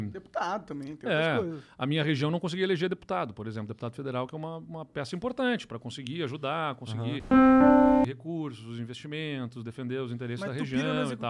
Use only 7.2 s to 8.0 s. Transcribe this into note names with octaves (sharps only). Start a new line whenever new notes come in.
C4
D4